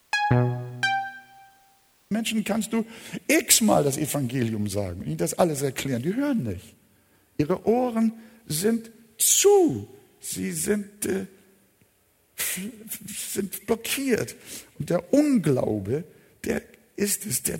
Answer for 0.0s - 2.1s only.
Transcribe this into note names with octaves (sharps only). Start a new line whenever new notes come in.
G#5
B2
G5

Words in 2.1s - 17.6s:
Menschen kannst du x-mal das Evangelium sagen, ihnen das alles erklären. Die hören nicht. Ihre Ohren sind zu. Sie sind, äh, sind blockiert. Und der Unglaube, der ist es, der